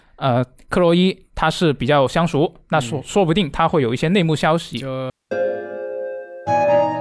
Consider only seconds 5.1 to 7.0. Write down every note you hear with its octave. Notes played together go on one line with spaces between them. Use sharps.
F4 G#4 C5 D5
B2 E3 D5 G#5
D#4 A#5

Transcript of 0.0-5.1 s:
呃克洛伊，他是比较相熟。那说、说不定他会有一些内幕消息，就